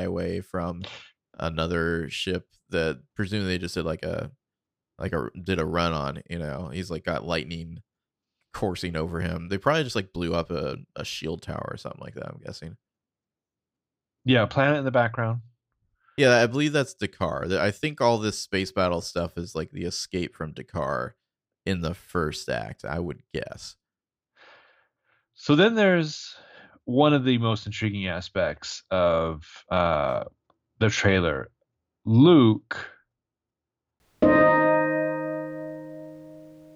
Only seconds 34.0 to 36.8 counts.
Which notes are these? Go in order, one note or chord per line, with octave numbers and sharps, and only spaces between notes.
D#4 C5 D#5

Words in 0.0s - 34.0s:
away from another ship that presumably they just did like a like a did a run on, you know. He's like got lightning coursing over him. They probably just like blew up a, a shield tower or something like that, I'm guessing. Yeah. Planet in the background. Yeah, I believe that's D'Qar. I think all this space battle stuff is like the escape from D'Qar in the first act, I would guess. So then there's one of the most intriguing aspects of uh, the trailer. Luke